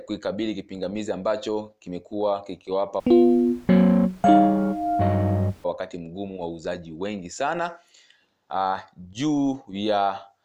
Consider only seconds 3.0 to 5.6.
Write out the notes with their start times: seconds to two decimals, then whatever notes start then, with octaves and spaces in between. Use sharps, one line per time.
3.07 B3 F4
3.69 F#3 A#3 C4 C#5
4.24 G3 D#4 G#4 C#5 F5
4.99 G2 F#3 D#5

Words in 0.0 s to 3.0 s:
kuikabili kipingamizi ambacho kimekuwa kikiwapa